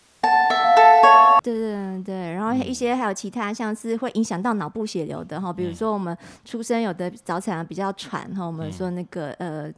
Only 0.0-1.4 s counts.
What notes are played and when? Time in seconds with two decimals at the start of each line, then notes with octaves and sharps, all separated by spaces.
0.23 F#5 A5
0.50 E5
0.63 F5
0.77 A4
1.03 C#5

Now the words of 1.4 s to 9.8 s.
对对对，然后一些还有其他像是会影响到脑部血流的哈，比如说我们出生有的早产比较喘哈，我们说那个呃。